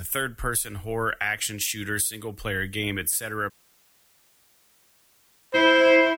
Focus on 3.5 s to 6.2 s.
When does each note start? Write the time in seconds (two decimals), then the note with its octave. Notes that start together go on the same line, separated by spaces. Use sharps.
5.54 E4 C5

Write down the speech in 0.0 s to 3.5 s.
A third person horror action shooter, single player game, etc.